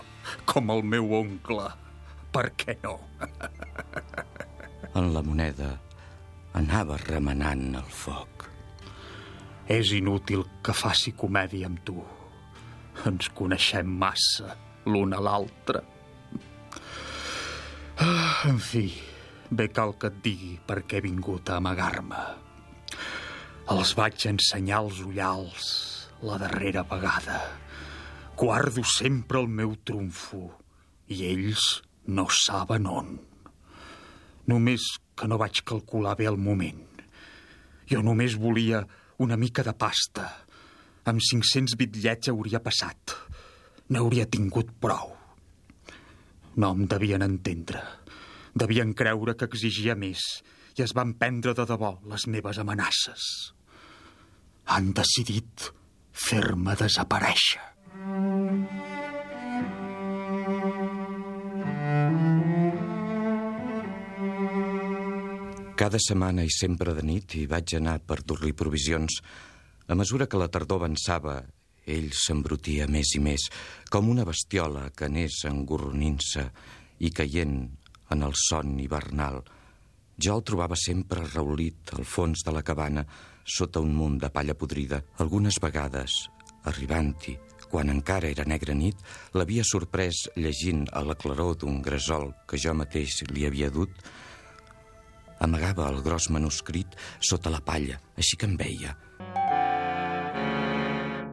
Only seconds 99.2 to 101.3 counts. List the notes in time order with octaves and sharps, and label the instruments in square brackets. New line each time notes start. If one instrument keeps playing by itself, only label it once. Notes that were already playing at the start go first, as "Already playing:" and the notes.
Already playing: [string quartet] G2 F#3
[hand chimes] G5
[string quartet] F2 D3 F3 [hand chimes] F#5
[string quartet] D2 C#3 F3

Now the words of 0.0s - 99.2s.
Com el meu oncle. Per què no? En la moneda anava remenant el foc. És inútil que faci comèdia amb tu. Ens coneixem massa l'un a l'altre. Ah, en fi, bé cal que et digui per què he vingut a amagar-me. Els vaig ensenyar els ullals la darrera vegada. Guardo sempre el meu trumfo i ells no saben on. Només que no vaig calcular bé el moment. Jo només volia una mica de pasta. Amb 500 bitllets hauria passat. N'hauria tingut prou. No em devien entendre. Devien creure que exigia més i es van prendre de debò les meves amenaces. Han decidit fer-me desaparèixer. Cada setmana i sempre de nit hi vaig anar per dur-li provisions. A mesura que la tardor avançava, ell s'embrutia més i més, com una bestiola que anés engorronint-se i caient en el son hivernal. Jo el trobava sempre reulit al fons de la cabana, sota un munt de palla podrida. Algunes vegades, arribant-hi, quan encara era negra nit, l'havia sorprès llegint a la claror d'un gresol que jo mateix li havia dut, Amagava el gros manuscrit sota la palla, així que em veia.